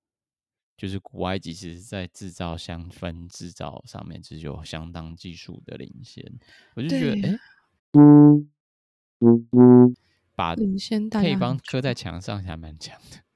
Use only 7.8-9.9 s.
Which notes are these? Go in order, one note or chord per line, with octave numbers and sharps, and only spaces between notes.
D3
A#2
B2